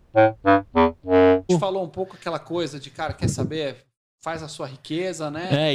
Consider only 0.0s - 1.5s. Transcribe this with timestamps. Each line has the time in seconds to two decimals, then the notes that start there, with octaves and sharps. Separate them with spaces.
0.16 A2
0.46 G2
0.76 E2
1.06 F#2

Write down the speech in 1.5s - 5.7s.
gente falou um pouco aquela coisa de, cara, quer saber? Faz a sua riqueza, É, né?